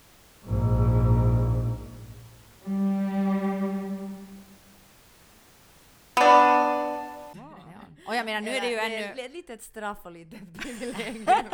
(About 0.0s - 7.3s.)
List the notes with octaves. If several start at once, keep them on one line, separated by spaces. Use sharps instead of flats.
A#1 G#2
G3
B3 D4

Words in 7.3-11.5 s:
ja. Och jag menar nu är det ju ännu... Ett litet straff och lite ett privilegium.